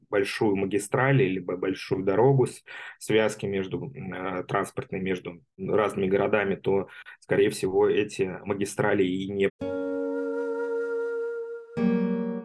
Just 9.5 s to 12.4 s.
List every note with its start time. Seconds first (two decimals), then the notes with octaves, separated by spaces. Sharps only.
9.61 C#4 A#4
11.77 F#3 G3 A#3